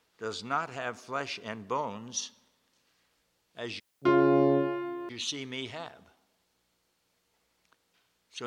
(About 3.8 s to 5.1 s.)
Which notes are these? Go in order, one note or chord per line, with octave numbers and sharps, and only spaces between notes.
C#3 F4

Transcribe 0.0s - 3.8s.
does not have flesh and bones as